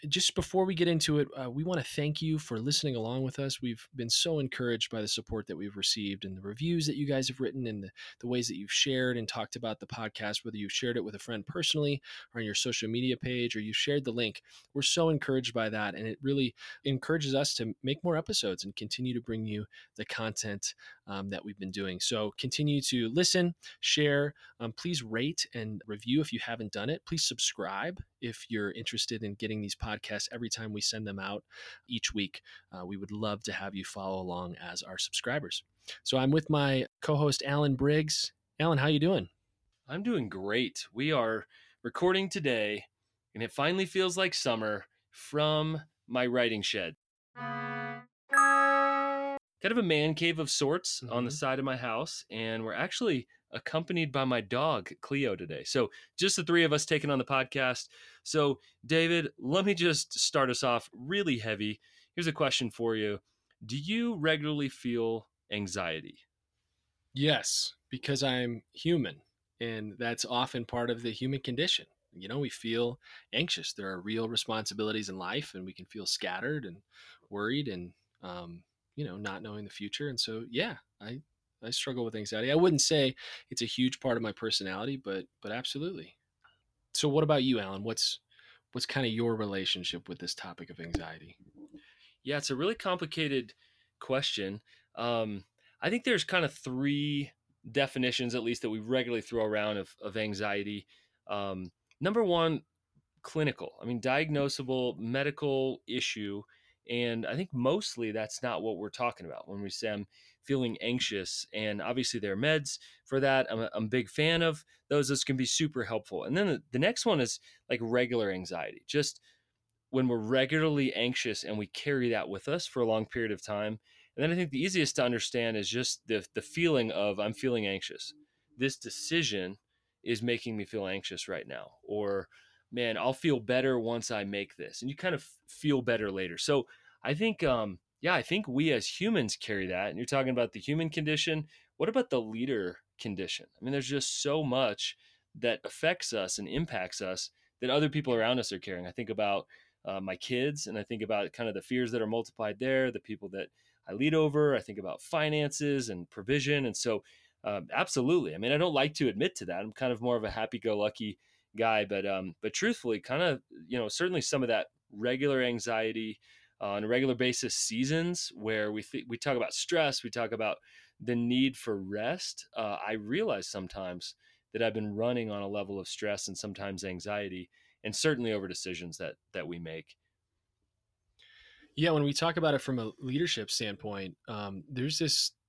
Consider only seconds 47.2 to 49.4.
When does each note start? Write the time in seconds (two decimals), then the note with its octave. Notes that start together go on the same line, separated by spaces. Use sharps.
47.37 C#3 A#3 B3
48.33 C#4 C#5 D#6 E6 G#6